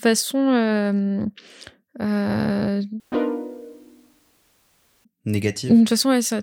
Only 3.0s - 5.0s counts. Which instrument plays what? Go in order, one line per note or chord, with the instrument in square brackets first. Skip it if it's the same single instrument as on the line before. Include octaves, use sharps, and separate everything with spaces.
[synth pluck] B3 D4 D#4 F4 A#4 B4